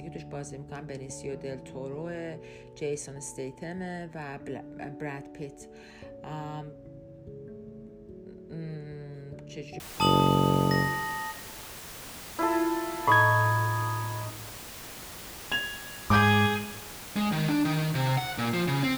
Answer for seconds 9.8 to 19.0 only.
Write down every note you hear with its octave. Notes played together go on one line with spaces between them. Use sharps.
F#1 A5 D#6 F#7
A#6
E4 F4 A4
A2 D#4 D#5 B5 C#6 G#6
G#6 F7
G#2 G#4 D6 G6
G#3
D#3
D4
D#3
C3
F#5
A#2
F3
C#3
C4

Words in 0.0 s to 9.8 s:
که توش بازی می‌کنن بنیسیو دل تورو جیسون استیتم و براد پیت. چجوری